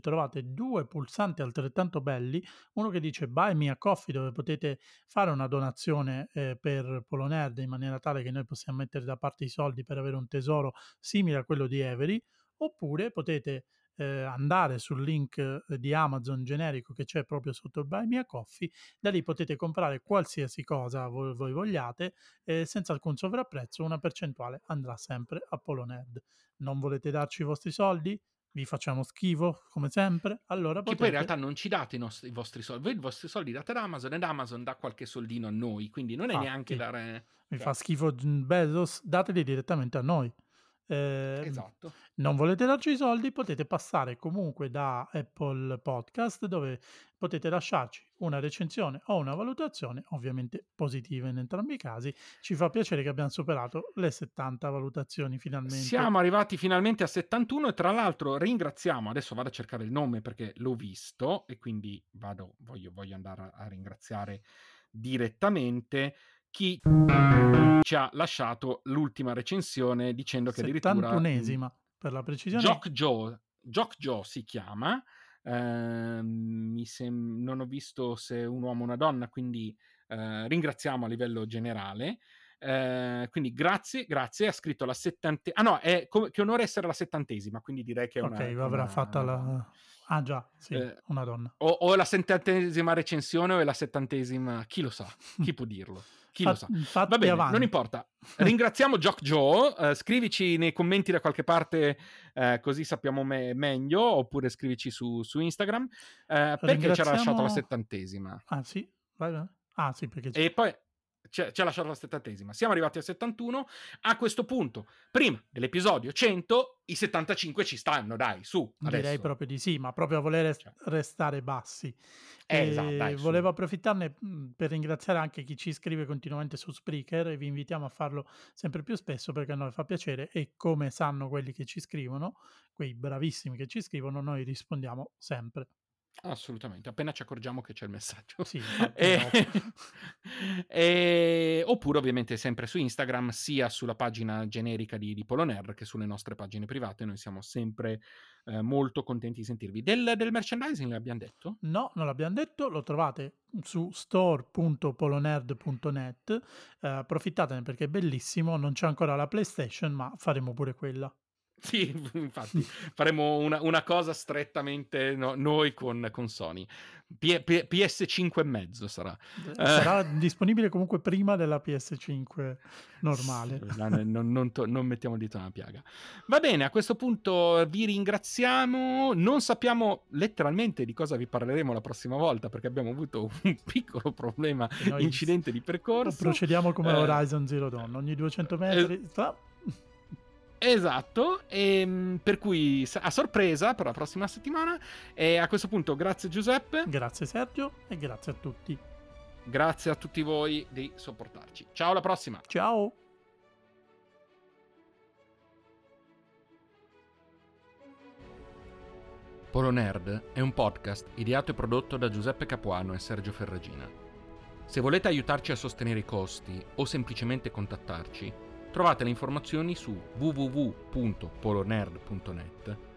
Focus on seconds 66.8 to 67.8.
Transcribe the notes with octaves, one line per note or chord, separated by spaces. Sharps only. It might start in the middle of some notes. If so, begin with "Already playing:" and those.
D#3
C#3
B2
D#3